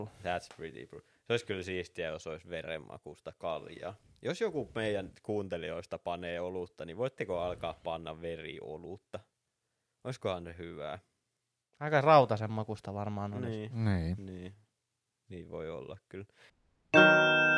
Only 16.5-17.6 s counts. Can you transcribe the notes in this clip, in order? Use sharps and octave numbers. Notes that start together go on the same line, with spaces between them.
D#3 F#3 B3 F6 G6 E7